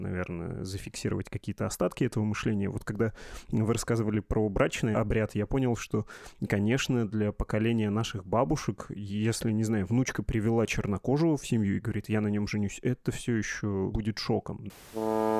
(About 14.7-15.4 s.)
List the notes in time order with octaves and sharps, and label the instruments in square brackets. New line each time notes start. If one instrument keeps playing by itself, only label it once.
[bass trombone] A2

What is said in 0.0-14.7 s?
наверное, зафиксировать какие-то остатки этого мышления. Вот когда вы рассказывали про брачный обряд, я понял, что, конечно, для поколения наших бабушек, если, не знаю, внучка привела чернокожего в семью и говорит, я на нем женюсь, это все еще будет шоком,